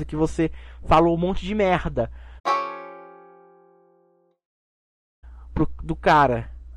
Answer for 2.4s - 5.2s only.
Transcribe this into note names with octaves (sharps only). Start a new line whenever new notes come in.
F3 C#4 G4 A4 C#5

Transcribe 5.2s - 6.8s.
pro, do cara.